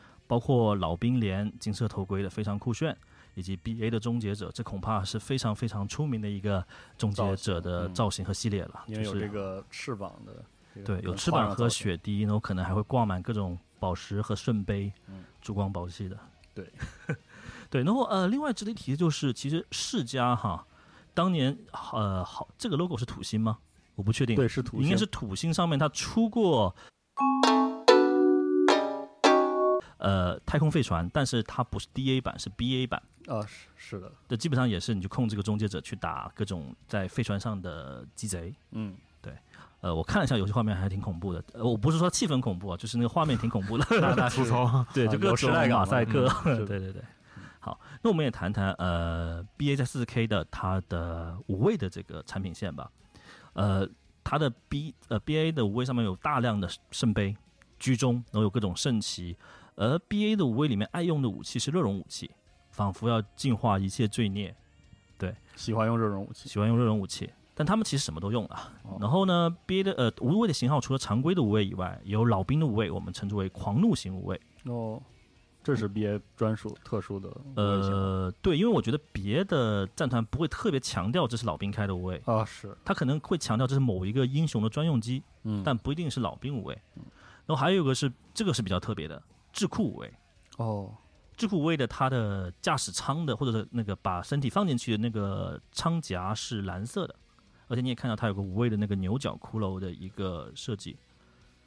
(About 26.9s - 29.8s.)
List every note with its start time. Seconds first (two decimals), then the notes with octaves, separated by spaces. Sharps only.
27.17 C4 G#5 C#6
27.43 A3 D#4
27.88 B3 D4 F#4 A4 B4
28.68 C#3 G3 D#5
29.24 C#4 D#4 F#4 G4 D#5 C#6